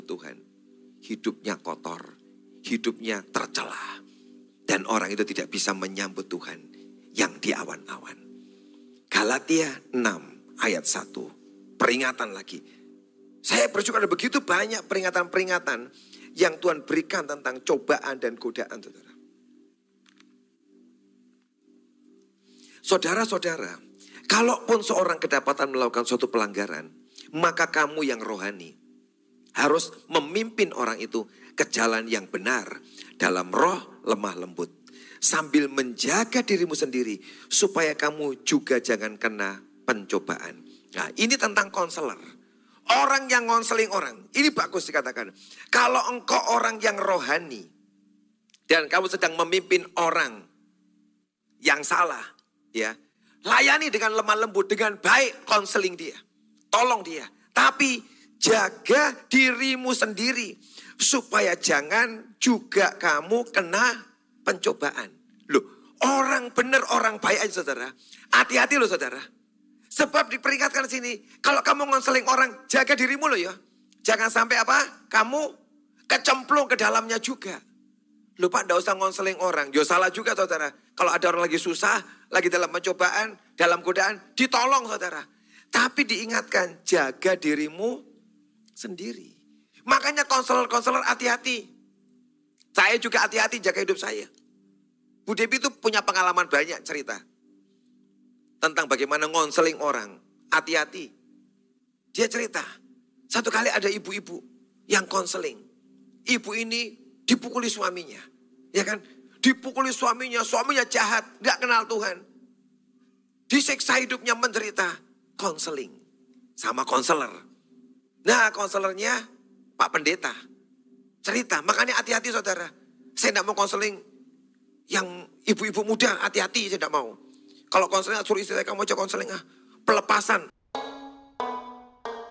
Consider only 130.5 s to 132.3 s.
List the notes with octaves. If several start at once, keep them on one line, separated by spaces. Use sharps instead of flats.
C#4
B3
A#3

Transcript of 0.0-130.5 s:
Tuhan, hidupnya kotor, hidupnya tercela. Dan orang itu tidak bisa menyambut Tuhan yang di awan-awan. Galatia 6 ayat 1. Peringatan lagi. Saya bersyukur ada begitu banyak peringatan-peringatan yang Tuhan berikan tentang cobaan dan godaan saudara. Saudara-saudara, kalaupun seorang kedapatan melakukan suatu pelanggaran, maka kamu yang rohani harus memimpin orang itu ke jalan yang benar dalam roh lemah lembut. Sambil menjaga dirimu sendiri supaya kamu juga jangan kena pencobaan. Nah ini tentang konselor. Orang yang konseling orang. Ini bagus dikatakan. Kalau engkau orang yang rohani. Dan kamu sedang memimpin orang yang salah ya layani dengan lemah lembut dengan baik konseling dia tolong dia tapi jaga dirimu sendiri supaya jangan juga kamu kena pencobaan. Loh, orang benar orang baik aja saudara. Hati-hati loh saudara. Sebab diperingatkan sini, kalau kamu ngonseling orang, jaga dirimu loh ya. Jangan sampai apa? Kamu kecemplung ke dalamnya juga. Lupa ndak usah ngonseling orang. Yo salah juga saudara. Kalau ada orang lagi susah, lagi dalam pencobaan, dalam godaan, ditolong saudara. Tapi diingatkan, jaga dirimu sendiri. Makanya konselor-konselor hati-hati. Saya juga hati-hati jaga hidup saya. Bu Devi itu punya pengalaman banyak cerita tentang bagaimana ngonseling orang. Hati-hati. Dia cerita, satu kali ada ibu-ibu yang konseling. Ibu ini dipukuli suaminya. Ya kan? Dipukuli suaminya, suaminya jahat, gak kenal Tuhan. Disiksa hidupnya menderita, konseling. Sama konselor. Nah konselernya Pak Pendeta. Cerita, makanya hati-hati saudara. Saya tidak mau konseling yang ibu-ibu muda, hati-hati saya tidak mau. Kalau konseling suruh istri saya kamu aja konseling ah. Pelepasan